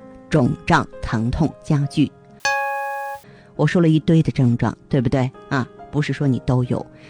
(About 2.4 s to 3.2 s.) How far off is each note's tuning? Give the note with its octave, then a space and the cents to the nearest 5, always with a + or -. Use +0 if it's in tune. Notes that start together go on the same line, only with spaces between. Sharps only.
C#5 +0 G#5 +0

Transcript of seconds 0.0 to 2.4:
肿胀、疼痛加剧。